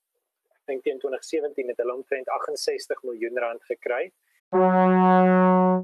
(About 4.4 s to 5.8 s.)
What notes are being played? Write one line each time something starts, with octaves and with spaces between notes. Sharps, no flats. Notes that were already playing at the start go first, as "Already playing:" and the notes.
F#3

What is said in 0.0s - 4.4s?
ek dink teen 2017 het hulle omtrent 68 miljoen rand gekry